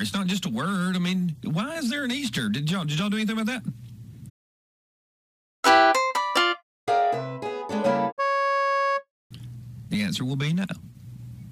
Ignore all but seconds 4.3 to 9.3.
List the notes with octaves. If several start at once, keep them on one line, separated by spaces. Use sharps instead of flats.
E4 G4 B4 E5
C5
D5 B5
F4 D5
G#4 A#4 D5 E5 F5 G5
C3 B4 E5
B3 G#4
G#3 B3 D4 A4
C#3 G3 A#3 E4 A4
C#5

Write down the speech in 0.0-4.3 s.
It's not just a word. I mean, why is there an Easter? Did y'all, did y'all do anything about that?